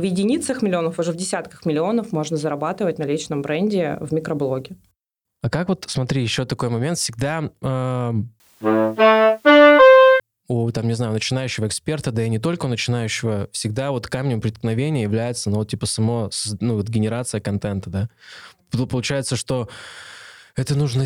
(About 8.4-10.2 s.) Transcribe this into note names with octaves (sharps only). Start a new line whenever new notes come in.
A2
A3
D4
C5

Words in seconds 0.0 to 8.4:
единицах миллионов, уже в десятках миллионов можно зарабатывать на личном бренде в микроблоге. А как вот, смотри, еще такой момент, всегда э,